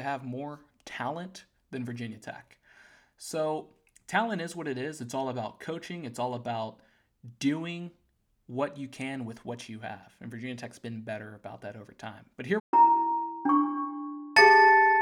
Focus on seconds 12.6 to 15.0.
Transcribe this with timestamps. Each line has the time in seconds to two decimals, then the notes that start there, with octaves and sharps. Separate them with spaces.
12.73 E4 A#5
13.45 D4 C#6
14.36 G4 G#4 F5 A5 A6 C#7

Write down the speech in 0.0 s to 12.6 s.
have more talent than Virginia Tech. So, talent is what it is. It's all about coaching, it's all about doing what you can with what you have. And Virginia Tech's been better about that over time. But here